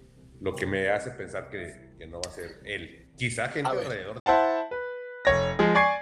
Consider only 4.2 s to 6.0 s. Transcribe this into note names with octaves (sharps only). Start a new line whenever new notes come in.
E4 C5 F#5 A5
B4
F1 C#5 A#6
F3 G#3 G#4
D5 G#5 C#6 G#6 C7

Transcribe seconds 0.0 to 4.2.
lo que me hace pensar que, que, no va a ser él. Quizá gente alrededor